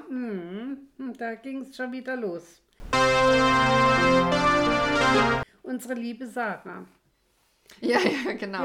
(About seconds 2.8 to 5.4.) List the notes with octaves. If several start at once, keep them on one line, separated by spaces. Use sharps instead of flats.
C3 C4 C5
A#3
C3
F3
C3 D4 D5
A#3
A#4
C3 C4 C5
G#4
A#3 A#4